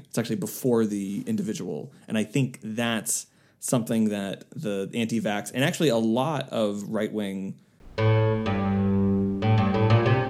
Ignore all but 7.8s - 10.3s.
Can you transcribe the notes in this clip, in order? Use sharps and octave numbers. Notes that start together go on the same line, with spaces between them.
A2
G2
A2
G2
A2
A#2
C3